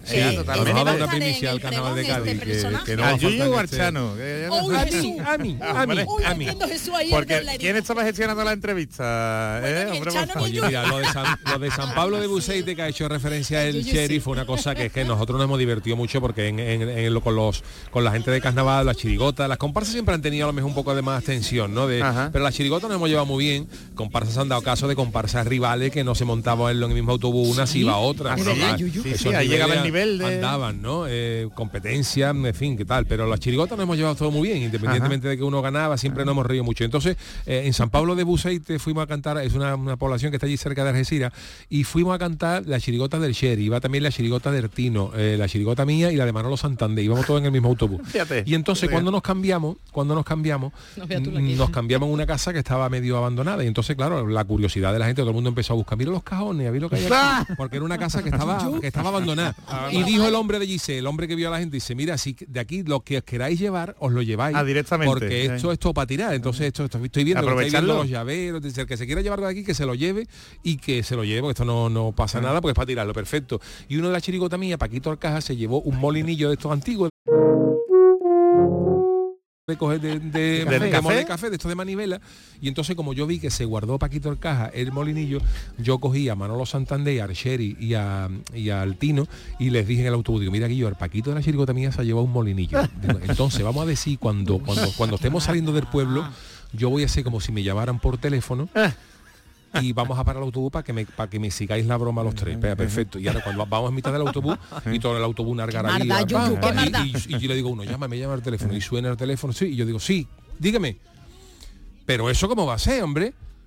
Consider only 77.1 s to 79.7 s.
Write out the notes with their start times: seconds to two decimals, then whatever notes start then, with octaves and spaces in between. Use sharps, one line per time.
77.28 C3 D#3 A3 C4 D#4 A#4
77.59 A#4
77.90 F#4
78.21 F4
78.53 F#2 C#3 F3
78.84 F#4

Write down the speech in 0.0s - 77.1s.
Sí, nos ha dado una primicia al el carnaval de pregón Cádiz. este que- personaje. que no Al va a Yuyu mí, Jesús. a mí, a mí, a mí. Porque. ¿quién estaba gestionando la entrevista? Bueno, eh? Hombre, Chano. Oye, mira, lo de, San, lo de San Pablo de Buceite que ha hecho referencia el fue una cosa que es que nosotros nos hemos divertido mucho porque en, en- en lo- con los con la gente de carnaval, las chirigotas, las comparsas siempre han tenido a lo mejor un poco de más tensión, ¿no? De, Ajá. pero las chirigotas nos hemos llevado muy bien. Comparsas han dado caso de comparsas rivales que no se montaban en el mismo autobús, una se iba a otra. ¿De ¿no? Sí, ahí llegaba el nivel de- Andaban, ¿no? Eh, competencia, en fin, qué tal. Pero las chirigotas nos hemos llevado todo muy bien, independientemente de que uno ganaba, siempre nos hemos reído mucho. Entonces, eh, en San Pablo de Buceite fuimos a cantar, es una, una población que está allí cerca de Algeciras, y fuimos a cantar la chirigota del Sherry, iba también la chirigota de Ertino, eh, la chirigota mía y la de Manolo Santander, íbamos todos en el mismo autobús. Fíjate. Y entonces Fíjate. cuando nos cambiamos, cuando nos cambiamos, No mm, nos cambiamos en una casa que estaba medio abandonada. Y entonces, claro, la curiosidad de la gente, todo el mundo empezó a buscar, mira los cajones, a ver lo que hay aquí", porque era una casa que estaba, que estaba abandonada. Y dijo el hombre de Gise, el hombre que vio a la gente, dice, mira, si de aquí lo que os queráis llevar, os lo lleváis. Ah, directamente, Porque sí. esto es todo para tirar. Entonces esto, esto- estoy viendo, Aprovecharlo. viendo los llaveros, dice, el que se quiera llevar de aquí, que se lo lleve y que se lo lleve, porque esto no, no pasa nada, porque es para tirarlo, perfecto. Y uno de la chirigota mía, Paquito Alcaja, se llevó un molinillo de estos antiguos